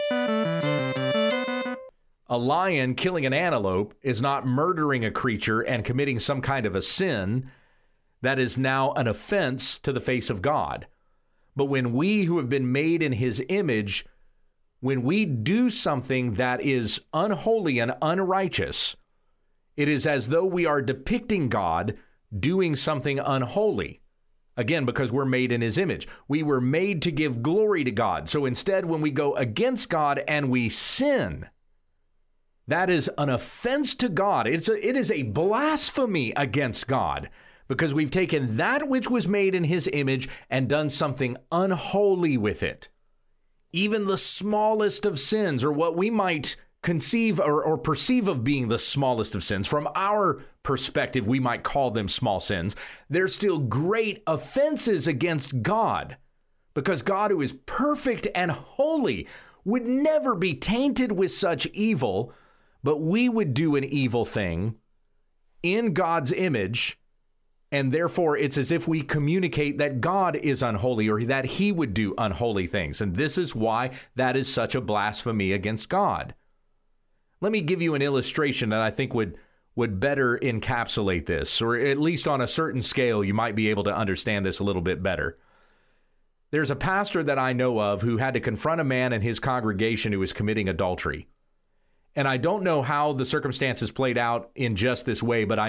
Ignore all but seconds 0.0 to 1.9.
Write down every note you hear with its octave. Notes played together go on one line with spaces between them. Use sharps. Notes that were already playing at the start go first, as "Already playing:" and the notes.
Already playing: D5
B3
A3
E3
D3 C5
C3
C3 D5
A3
B3 C5
B3
B3